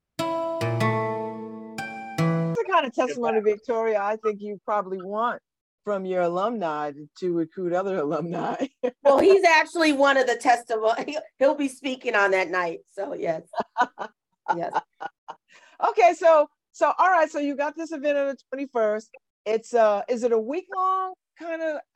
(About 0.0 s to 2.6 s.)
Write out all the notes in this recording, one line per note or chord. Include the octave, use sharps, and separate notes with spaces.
E4
A#2
A3
G5
E3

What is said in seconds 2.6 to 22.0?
the kind of testimony, Victoria, I think you probably want from your alumni to, recruit other alumni. Well, he's actually one of the testimony. He'll be speaking on that night. So yes, yes. okay, so so all right, so you got this event on the 21st. It's uh is it a week long kind of